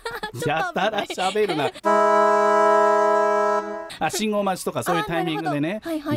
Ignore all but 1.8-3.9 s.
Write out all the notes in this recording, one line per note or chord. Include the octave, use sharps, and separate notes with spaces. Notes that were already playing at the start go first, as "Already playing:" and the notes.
G#3 E4